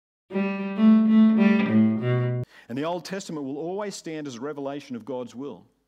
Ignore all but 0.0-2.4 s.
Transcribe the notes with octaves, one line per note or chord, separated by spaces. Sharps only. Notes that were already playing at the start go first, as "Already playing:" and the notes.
G3
A3
A3
G3
A2
B2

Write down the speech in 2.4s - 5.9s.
And the Old Testament will always stand as a revelation of God's will,